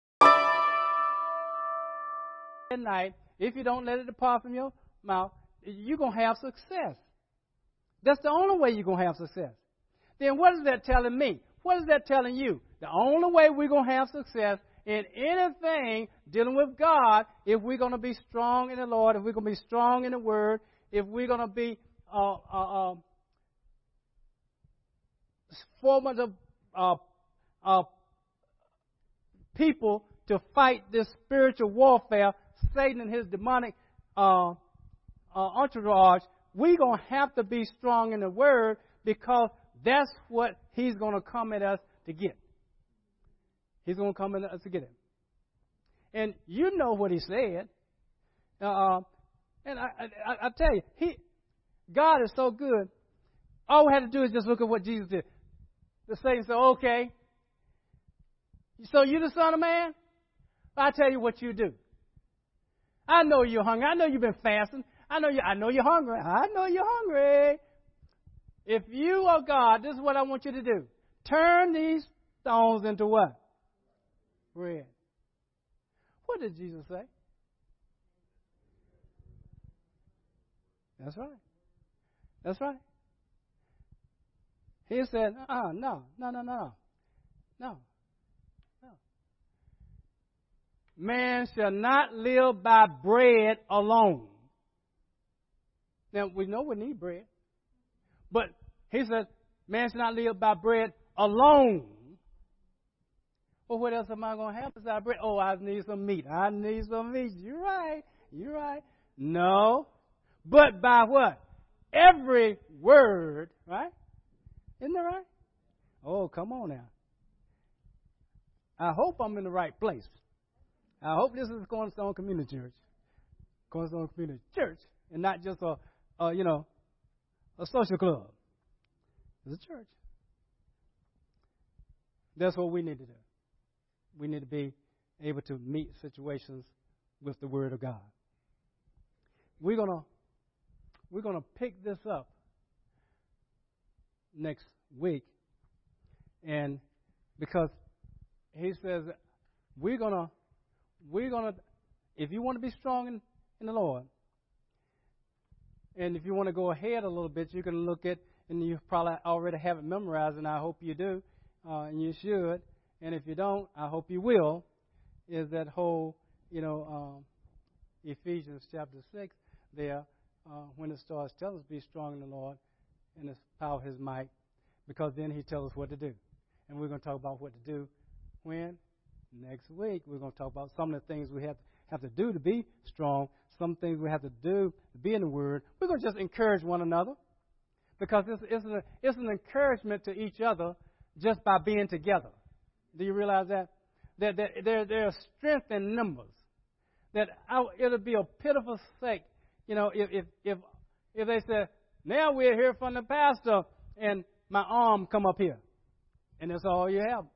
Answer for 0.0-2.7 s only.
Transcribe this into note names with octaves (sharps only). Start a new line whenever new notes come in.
D5 E5 B5 D6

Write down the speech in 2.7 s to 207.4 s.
and night if you don't let it depart from your mouth, you're going to have success. That's the only way you're going to have success. Then what is that telling me? What is that telling you? The only way we're going to have success in anything dealing with God, if we're going to be strong in the Lord, if we're going to be strong in the Word, if we're going to be uh, uh, uh, formative uh, uh, people to fight this spiritual warfare, Satan and his demonic uh, uh, entourage, we're going to have to be strong in the Word because that's what he's going to come at us to get. He's going to come at us to get it. And you know what he said. Uh, and I, I, I tell you, he, God is so good. All we had to do is just look at what Jesus did. The Satan said, okay, so you the Son of Man? I tell you what you do. I know you're hungry. I know you've been fasting. I know you. I know you're hungry. I know you're hungry. If you are God, this is what I want you to do. Turn these stones into what? Bread. What did Jesus say? That's right. That's right. He said, uh, no, no, no, no, no. No. Man shall not live by bread alone. Now, we know we need bread. But he said, man shall not live by bread alone. Well, what else am I going to have besides bread? Oh, I need some meat. I need some meat. You're right. You're right. No. But by what? Every word, right? Isn't that right? Oh, come on now. I hope I'm in the right place. I hope this is Cornerstone Community Church. Cornerstone Community Church, and not just a, a you know, a social club. It's a church. That's what we need to do. We need to be able to meet situations with the Word of God. We're gonna we're gonna pick this up next week, and because he says we're gonna we're gonna if you want to be strong in, in the Lord, and if you want to go ahead a little bit, you can look at and you probably already have it memorized, and I hope you do, uh, and you should. And if you don't, I hope you will. Is that whole you know um, Ephesians chapter six there uh, when it starts telling us be strong in the Lord and the power of His might, because then He tells us what to do, and we're going to talk about what to do when next week. We're going to talk about some of the things we have have to do to be strong, some things we have to do to be in the Word. We're going to just encourage one another because it's, it's, an, it's an encouragement to each other just by being together. Do you realize that? That, that there, there's strength in numbers. That it'll be a pitiful sake, you know, if, if, if, if they said, now we're here from the pastor and my arm come up here. And that's all you have,